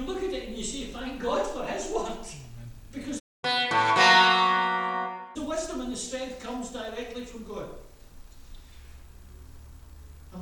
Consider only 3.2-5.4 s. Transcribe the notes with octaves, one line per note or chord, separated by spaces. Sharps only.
B3
A2
F#3 A#3 B3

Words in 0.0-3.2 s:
look at it and you say, "Thank God for His words," because